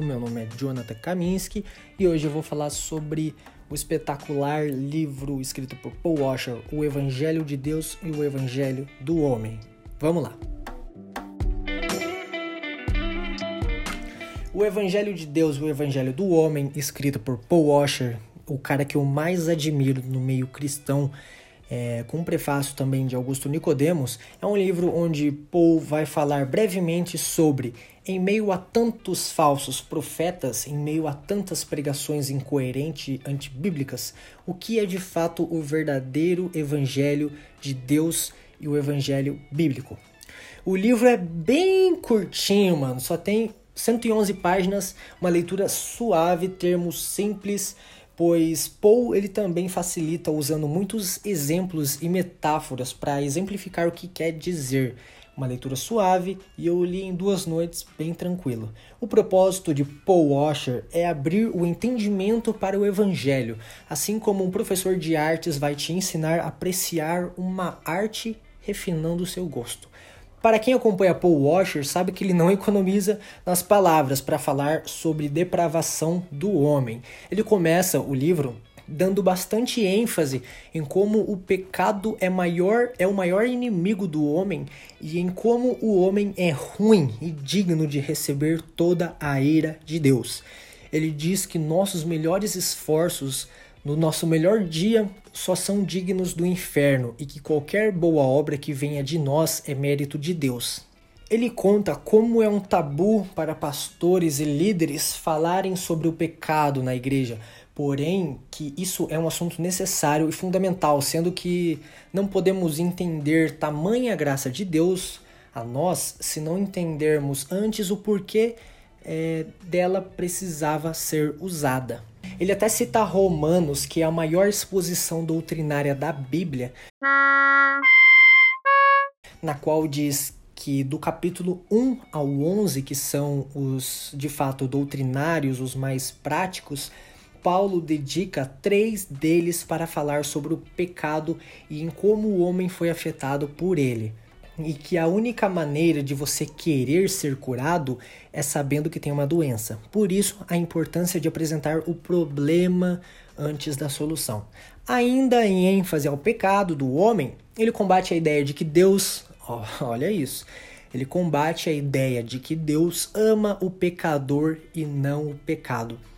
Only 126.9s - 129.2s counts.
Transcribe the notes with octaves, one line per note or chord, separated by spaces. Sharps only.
C#4
C6
C#5